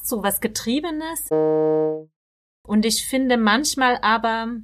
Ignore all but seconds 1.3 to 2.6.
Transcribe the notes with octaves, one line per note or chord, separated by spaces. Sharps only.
D#3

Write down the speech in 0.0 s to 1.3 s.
so was Getriebenes.